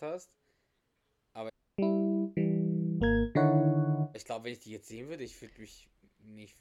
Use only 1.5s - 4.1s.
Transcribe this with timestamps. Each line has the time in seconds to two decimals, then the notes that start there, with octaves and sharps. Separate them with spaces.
1.78 G3 E4
2.37 E3 G3
3.01 G#1 A#3 A#4 G#6
3.35 D3 D#3 D#4 E4 C#5 F#5